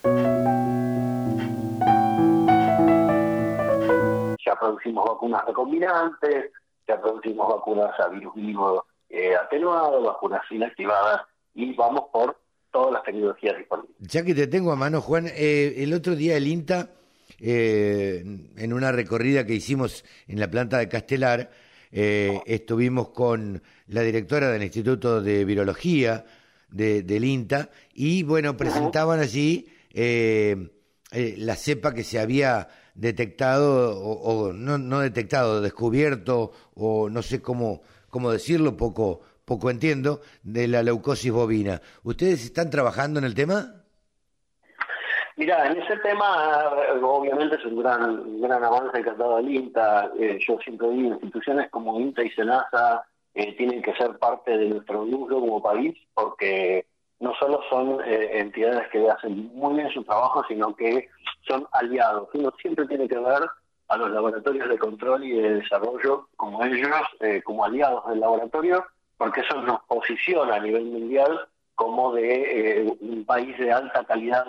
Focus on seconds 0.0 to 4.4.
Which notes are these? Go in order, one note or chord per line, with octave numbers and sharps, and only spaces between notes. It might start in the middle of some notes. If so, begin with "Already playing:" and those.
B2 C#5
E5
B2
G5
B2
B2
A2
A2
F#5
A2 G5
E3
A2 F#5
E5
E3
E5
E3 D5
A2
D5
E3 C#5
B4
A2